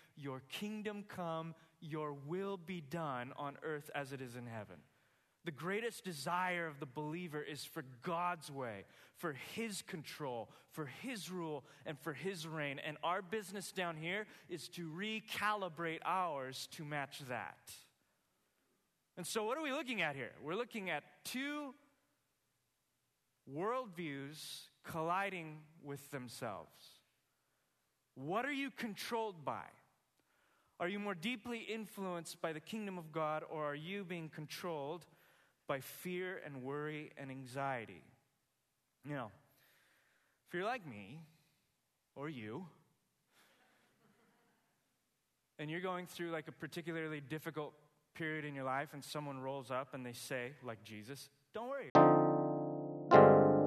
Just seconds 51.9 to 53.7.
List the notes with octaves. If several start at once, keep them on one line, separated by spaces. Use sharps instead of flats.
D3 F3 C4 D#4
G2 D3 G#3 C4 F4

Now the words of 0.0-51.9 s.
Your kingdom come, your will be done on earth as it is in heaven. The greatest desire of the believer is for God's way, for His control, for His rule, and for His reign. And our business down here is to recalibrate ours to match that. And so, what are we looking at here? We're looking at two worldviews colliding with themselves. What are you controlled by? Are you more deeply influenced by the kingdom of God, or are you being controlled? By fear and worry and anxiety. You know, if you're like me or you, and you're going through like a particularly difficult period in your life, and someone rolls up and they say, like Jesus, don't worry